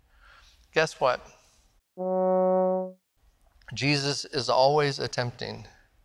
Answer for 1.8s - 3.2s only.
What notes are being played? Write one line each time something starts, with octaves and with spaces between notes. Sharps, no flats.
F#3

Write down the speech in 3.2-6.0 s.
Jesus is always attempting